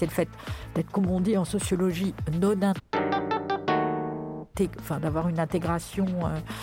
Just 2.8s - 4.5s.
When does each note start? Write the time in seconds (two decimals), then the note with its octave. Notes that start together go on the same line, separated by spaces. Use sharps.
2.93 G2 D#3 F#3 A4
3.12 G4
3.31 A4
3.50 G4
3.68 D#2 D#3 F#3 A3 F#4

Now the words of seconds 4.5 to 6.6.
enfin d'avoir une intégration euh,